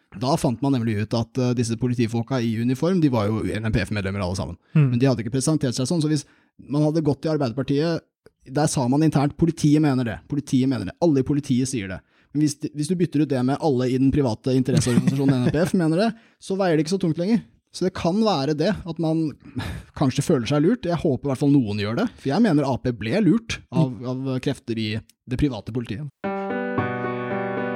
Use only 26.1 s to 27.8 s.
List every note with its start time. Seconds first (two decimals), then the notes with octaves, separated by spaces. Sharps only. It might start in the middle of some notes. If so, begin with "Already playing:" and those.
26.24 G3
26.50 B3
26.78 B2
27.04 F#4
27.31 G3
27.57 B3